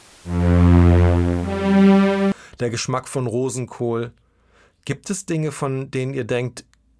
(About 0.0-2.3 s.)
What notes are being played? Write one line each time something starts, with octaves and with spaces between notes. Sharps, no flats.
F2
G3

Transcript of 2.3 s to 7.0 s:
der Geschmack von Rosenkohl. Gibt es Dinge, von denen ihr denkt